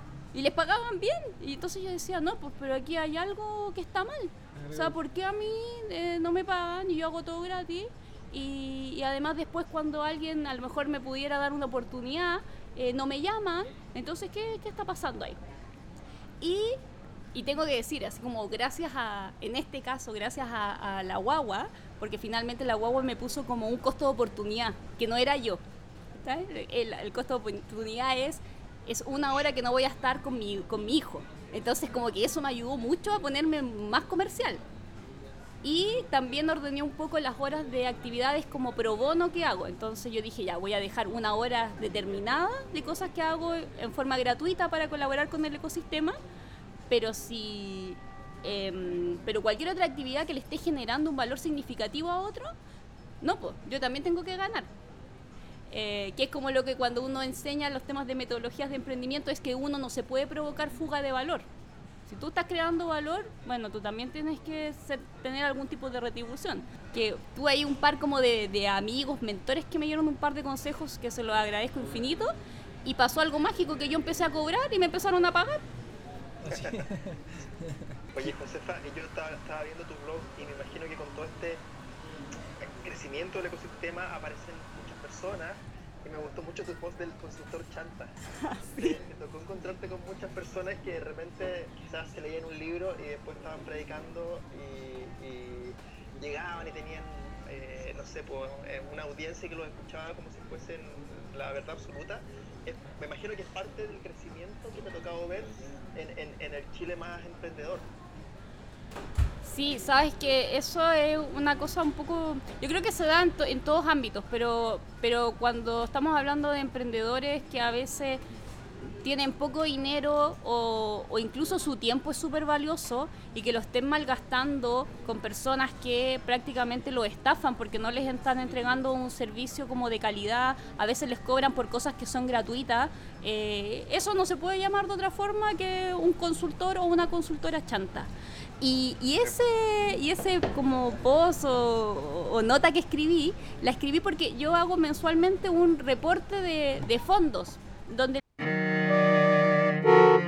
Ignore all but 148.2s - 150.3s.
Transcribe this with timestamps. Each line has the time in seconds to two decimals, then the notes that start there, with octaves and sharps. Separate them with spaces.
148.39 D#3 F#3
148.90 D5
149.85 D3 F3 F#4 A4 A#4